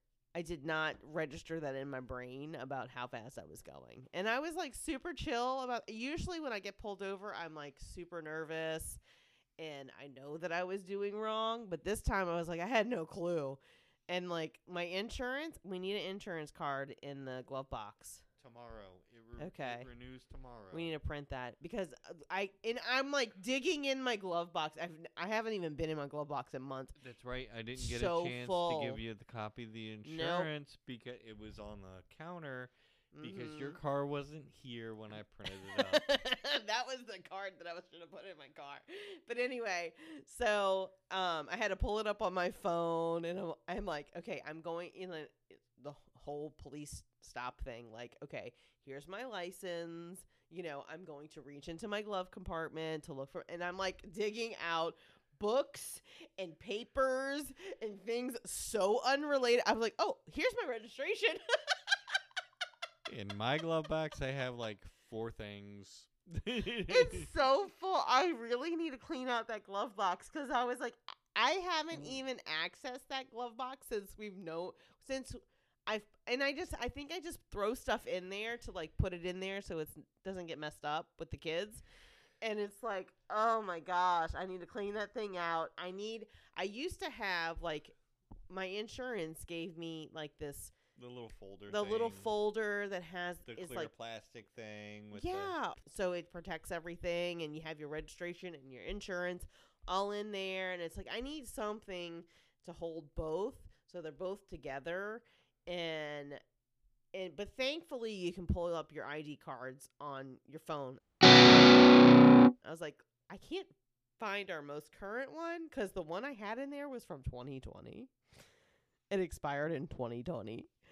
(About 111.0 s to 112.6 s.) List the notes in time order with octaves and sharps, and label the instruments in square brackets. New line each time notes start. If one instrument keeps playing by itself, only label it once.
[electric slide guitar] B3 C#4 F#4